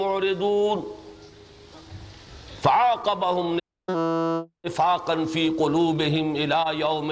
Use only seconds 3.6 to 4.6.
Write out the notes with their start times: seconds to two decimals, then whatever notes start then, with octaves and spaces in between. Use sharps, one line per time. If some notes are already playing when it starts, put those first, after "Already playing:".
3.88 F#3
3.94 E3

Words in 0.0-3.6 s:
معرضون۔ فعاقبهم